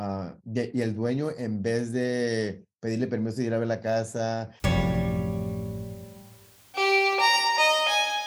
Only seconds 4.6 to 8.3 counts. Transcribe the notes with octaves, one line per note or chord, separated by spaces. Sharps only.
A1 F#2 A2 C3 F3 G3 C#5
G4
A#5
D#5
G#5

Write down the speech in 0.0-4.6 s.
Ah, y el dueño, en vez de pedirle permiso de ir a ver la casa,